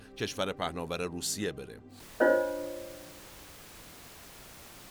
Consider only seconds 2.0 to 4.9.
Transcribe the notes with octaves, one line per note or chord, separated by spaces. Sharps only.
D4 F4 C5 C#5 D#5